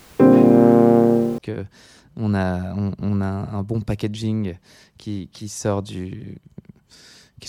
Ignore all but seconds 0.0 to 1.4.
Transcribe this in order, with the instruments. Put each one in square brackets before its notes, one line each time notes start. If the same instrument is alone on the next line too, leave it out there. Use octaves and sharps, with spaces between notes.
[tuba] A#2 [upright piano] D3 G3 C4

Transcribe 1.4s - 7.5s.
que on a, on, a un bon packaging qui, qui sort du qui